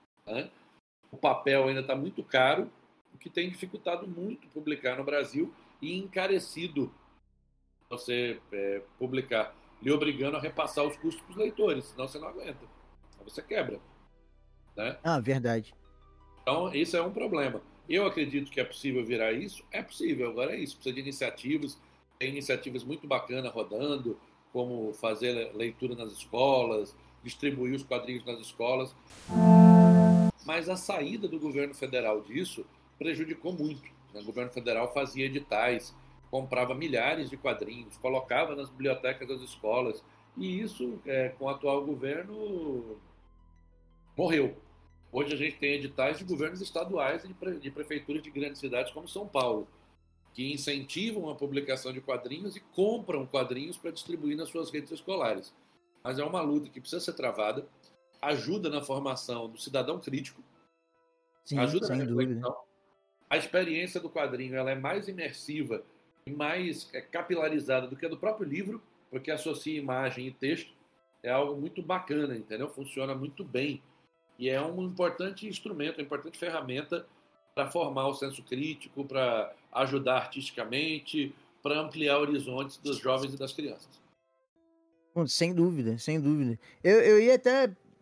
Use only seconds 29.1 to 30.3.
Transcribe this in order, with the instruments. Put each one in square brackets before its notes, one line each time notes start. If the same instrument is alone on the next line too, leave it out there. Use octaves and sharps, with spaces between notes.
[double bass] F3 A3